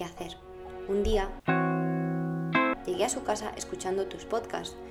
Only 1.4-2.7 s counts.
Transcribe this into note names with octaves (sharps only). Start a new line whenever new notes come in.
E3 C4 F#4 C#5
A3 C4 E4 C5